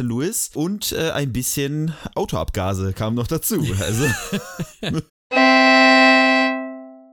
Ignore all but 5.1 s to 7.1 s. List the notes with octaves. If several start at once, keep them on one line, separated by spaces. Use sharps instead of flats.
C4 E5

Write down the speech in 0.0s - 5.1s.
Louis und äh, ein bisschen Autoabgase kam noch dazu. Also.